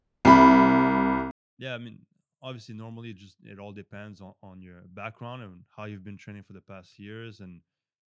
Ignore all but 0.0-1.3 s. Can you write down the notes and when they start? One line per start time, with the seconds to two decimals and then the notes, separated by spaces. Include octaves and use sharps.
0.25 C2 B5